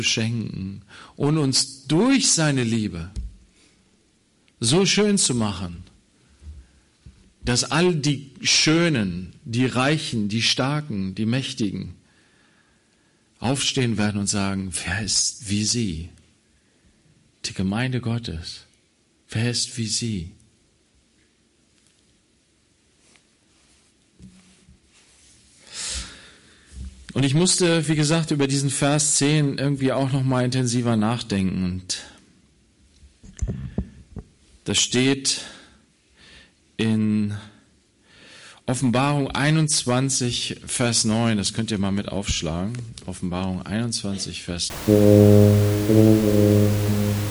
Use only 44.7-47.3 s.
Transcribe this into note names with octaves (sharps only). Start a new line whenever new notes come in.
G#2
A2
G#2
G#2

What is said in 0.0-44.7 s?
schenken und uns durch seine Liebe so schön zu machen, dass all die Schönen, die Reichen, die Starken, die Mächtigen aufstehen werden und sagen, wer ist wie sie? Die Gemeinde Gottes, wer ist wie sie? Und ich musste, wie gesagt, über diesen Vers 10 irgendwie auch noch mal intensiver nachdenken. Und das steht in Offenbarung 21, Vers 9. Das könnt ihr mal mit aufschlagen. Offenbarung 21, Vers